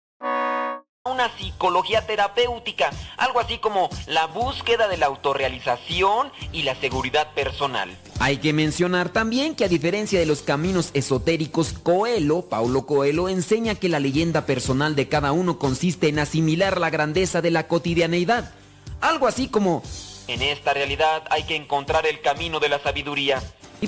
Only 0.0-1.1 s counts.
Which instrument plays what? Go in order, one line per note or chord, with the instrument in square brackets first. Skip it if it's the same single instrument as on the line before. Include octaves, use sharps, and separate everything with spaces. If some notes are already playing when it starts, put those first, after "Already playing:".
[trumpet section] B3 D#4 C#5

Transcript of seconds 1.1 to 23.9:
una psicología terapéutica, algo así como la búsqueda de la autorrealización y la seguridad personal. Hay que mencionar también que a diferencia de los caminos esotéricos, Coelho, Paulo Coelho, enseña que la leyenda personal de cada uno consiste en asimilar la grandeza de la cotidianeidad. Algo así como en esta realidad hay que encontrar el camino de la sabiduría. Y